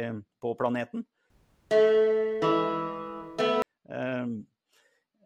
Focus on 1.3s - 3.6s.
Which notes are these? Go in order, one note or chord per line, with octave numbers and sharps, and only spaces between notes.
A3
E3 G#3
A3 B3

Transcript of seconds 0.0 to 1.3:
på planeten.